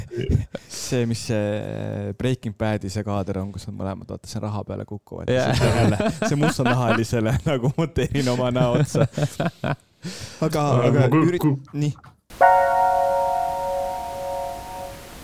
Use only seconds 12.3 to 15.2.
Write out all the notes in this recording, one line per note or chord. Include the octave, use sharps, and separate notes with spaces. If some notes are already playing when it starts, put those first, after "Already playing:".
C#5 F5 F#5 A#5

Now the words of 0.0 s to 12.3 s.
see, mis see Breaking Badi see kaader on, kus nad mõlemad vaata siin raha peale kukuvad yeah.. see mustnahalisele nagu monteerin oma näo otsa. aga, aga ürit-, nii